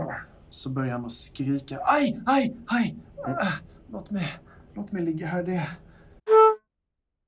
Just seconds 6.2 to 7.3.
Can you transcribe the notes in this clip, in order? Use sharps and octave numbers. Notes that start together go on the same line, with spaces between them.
A4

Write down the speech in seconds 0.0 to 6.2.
så börjar han att skrika. Aj, aj, aj! Äh, Låt mig, låt mig ligga här. Det,